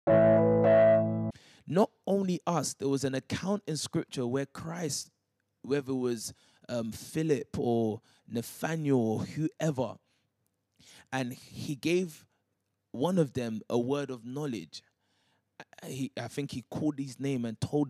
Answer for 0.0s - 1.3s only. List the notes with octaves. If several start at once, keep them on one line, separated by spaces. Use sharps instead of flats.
A2 E3 C#5 E5
B4
C#5 E5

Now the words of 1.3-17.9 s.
Not only us, there was an account in scripture where Christ, whether it was um, Philip or Nathaniel or whoever, and he gave one of them a word of knowledge. He, I think he called his name and told